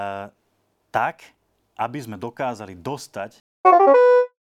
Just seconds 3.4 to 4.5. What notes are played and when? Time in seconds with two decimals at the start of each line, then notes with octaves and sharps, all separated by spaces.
3.65 F#4
3.72 F4
3.79 G4
3.87 C#4
3.94 B4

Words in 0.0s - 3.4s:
tak, aby sme dokázali dostať